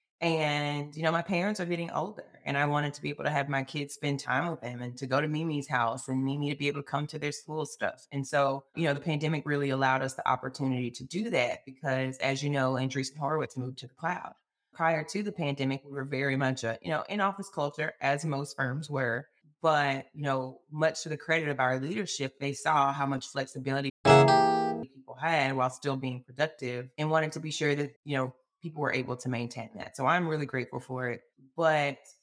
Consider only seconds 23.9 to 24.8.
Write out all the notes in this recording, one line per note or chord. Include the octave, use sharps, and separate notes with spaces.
C#3 E3 A#3 G#4 E5 F#5
G4